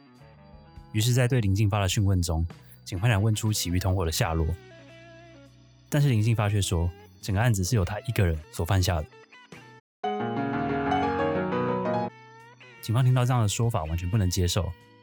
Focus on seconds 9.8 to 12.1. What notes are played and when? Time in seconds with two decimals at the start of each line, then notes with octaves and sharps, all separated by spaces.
10.03 G#3 F#5
10.20 A#2
10.36 C#3
10.53 D#2
10.69 C#3
10.86 F#2
10.91 F#5
11.02 A#3 G#5
11.19 D#3 C#5
11.35 F#3 A#4
11.52 B2 B4
11.68 F#3 B4
11.85 A#2 D#5
11.94 G#5